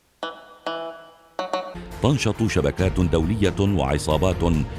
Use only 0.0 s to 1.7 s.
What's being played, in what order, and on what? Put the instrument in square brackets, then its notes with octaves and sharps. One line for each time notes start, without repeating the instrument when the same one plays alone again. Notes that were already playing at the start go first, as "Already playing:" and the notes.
[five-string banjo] E3
E3
F#3
F#3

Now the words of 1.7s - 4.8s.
تنشط شبكات دولية وعصابات